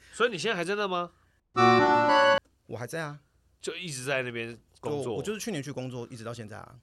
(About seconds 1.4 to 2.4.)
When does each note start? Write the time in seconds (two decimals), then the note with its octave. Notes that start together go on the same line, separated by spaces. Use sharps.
1.57 A#2 F#4 D6 E6
1.79 D4
2.08 C#5 B5 F#6